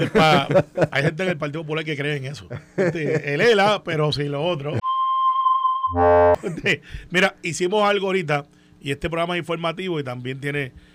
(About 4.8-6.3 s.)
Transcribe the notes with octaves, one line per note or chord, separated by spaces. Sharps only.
C6
F2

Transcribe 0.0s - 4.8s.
pa- hay gente en el Partido Popular que cree en eso. Este, el ELA, pero sin lo otro.